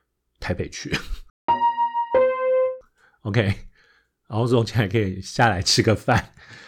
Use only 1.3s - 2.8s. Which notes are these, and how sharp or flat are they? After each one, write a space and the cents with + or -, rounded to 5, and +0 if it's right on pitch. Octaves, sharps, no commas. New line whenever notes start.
A#5 +20
C5 -25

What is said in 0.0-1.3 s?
台北去。